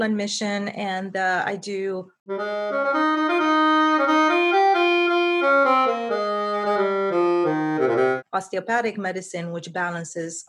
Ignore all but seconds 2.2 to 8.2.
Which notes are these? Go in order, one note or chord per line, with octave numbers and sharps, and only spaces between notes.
G3
G#3
C#4
C#4
D#4
D#4
F4
D#4
C#4
D#4
F4
G4
F4
F4
C#4
C4
A#3
G#3
G#3
G3
F3
D#3
C3
A#2
C3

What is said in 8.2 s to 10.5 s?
osteopathic medicine, which balances